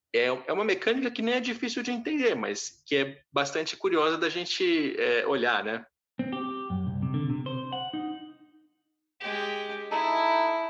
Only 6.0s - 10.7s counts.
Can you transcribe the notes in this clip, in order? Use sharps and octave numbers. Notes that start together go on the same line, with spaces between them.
C4
G4
F#2
C2
C3
D3
C3
C5
F#5
D#4
G#3 G4
D#4 E4 A4